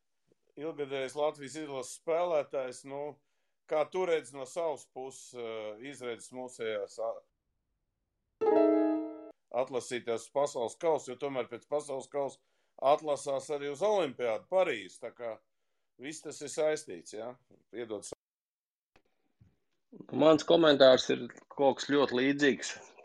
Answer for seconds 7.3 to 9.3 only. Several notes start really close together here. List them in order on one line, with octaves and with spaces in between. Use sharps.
A4 G#4 D#4 E5